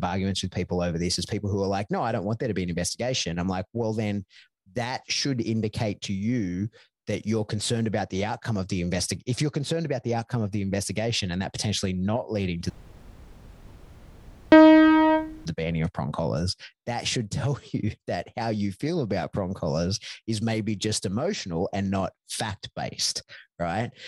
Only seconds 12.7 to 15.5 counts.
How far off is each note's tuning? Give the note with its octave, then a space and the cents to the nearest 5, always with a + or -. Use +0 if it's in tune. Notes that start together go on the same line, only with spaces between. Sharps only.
D#4 +15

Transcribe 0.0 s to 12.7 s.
of arguments with people over this, is people who are like, no, I don't want there to be an investigation. I'm like, well, then that should indicate to you that you're concerned about the outcome of the investigation. If you're concerned about the outcome of the investigation and that potentially not leading to